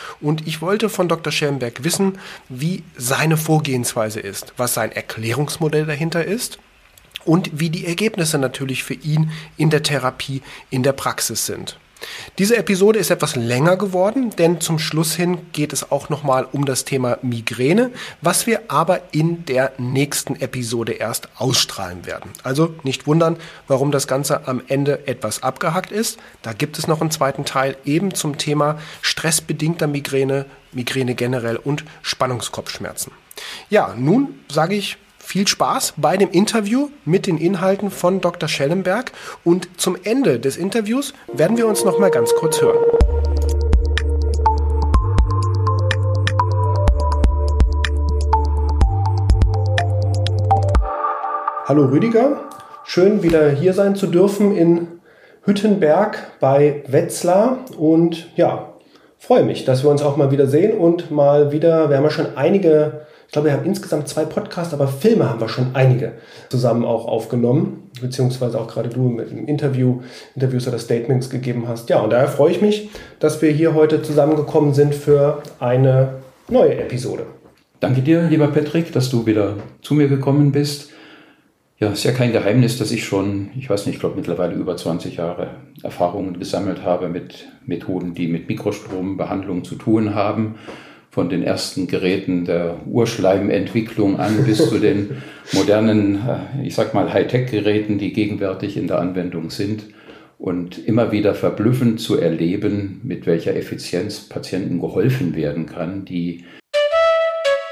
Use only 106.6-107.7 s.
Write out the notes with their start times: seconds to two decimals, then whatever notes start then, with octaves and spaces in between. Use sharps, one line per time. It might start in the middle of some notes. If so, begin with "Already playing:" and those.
106.74 D5
106.91 E5
107.45 C#5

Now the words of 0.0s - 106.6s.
Und ich wollte von Dr. Schellenberg wissen, wie seine Vorgehensweise ist, was sein Erklärungsmodell dahinter ist und wie die Ergebnisse natürlich für ihn in der Therapie, in der Praxis sind. Diese Episode ist etwas länger geworden, denn zum Schluss hin geht es auch nochmal um das Thema Migräne, was wir aber in der nächsten Episode erst ausstrahlen werden. Also nicht wundern, warum das Ganze am Ende etwas abgehackt ist. Da gibt es noch einen zweiten Teil eben zum Thema stressbedingter Migräne, Migräne generell und Spannungskopfschmerzen. Ja, nun sage ich viel Spaß bei dem Interview mit den Inhalten von Dr. Schellenberg und zum Ende des Interviews werden wir uns noch mal ganz kurz hören. Hallo Rüdiger, schön wieder hier sein zu dürfen in Hüttenberg bei Wetzlar und ja, freue mich, dass wir uns auch mal wieder sehen und mal wieder, wir haben ja schon einige ich glaube, wir haben insgesamt zwei Podcasts, aber Filme haben wir schon einige zusammen auch aufgenommen, beziehungsweise auch gerade du mit einem Interview, Interviews oder Statements gegeben hast. Ja, und daher freue ich mich, dass wir hier heute zusammengekommen sind für eine neue Episode. Danke dir, lieber Patrick, dass du wieder zu mir gekommen bist. Ja, ist ja kein Geheimnis, dass ich schon, ich weiß nicht, ich glaube mittlerweile über 20 Jahre Erfahrungen gesammelt habe mit Methoden, die mit Mikrostrombehandlung zu tun haben von den ersten Geräten der Urschleimentwicklung an bis zu den modernen, äh, ich sag mal, Hightech-Geräten, die gegenwärtig in der Anwendung sind. Und immer wieder verblüffend zu erleben, mit welcher Effizienz Patienten geholfen werden kann, die